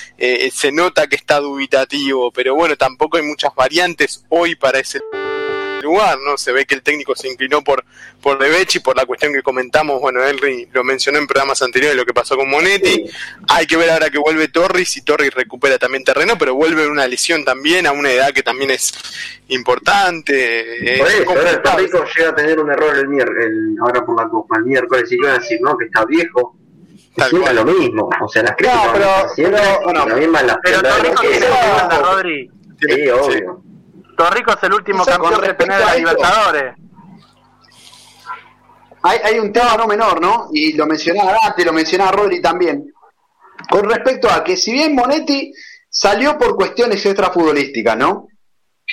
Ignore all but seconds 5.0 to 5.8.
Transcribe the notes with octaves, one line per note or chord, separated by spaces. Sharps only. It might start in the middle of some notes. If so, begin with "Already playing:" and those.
Already playing: A4
D4 G4
A4
A4
G4